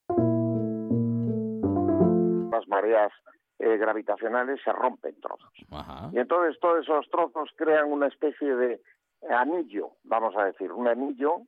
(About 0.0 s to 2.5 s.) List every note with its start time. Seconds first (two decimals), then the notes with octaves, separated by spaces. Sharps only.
0.09 F4
0.17 A#2 E4
0.54 A3
0.90 A#2
1.27 A3
1.63 G2 G4
1.76 F4
1.88 E4
2.00 F3 A3 F4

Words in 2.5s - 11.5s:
las mareas eh, gravitacionales se rompe en trozos. Ajá. Y entonces todos esos trozos crean una especie de anillo, vamos a decir, un anillo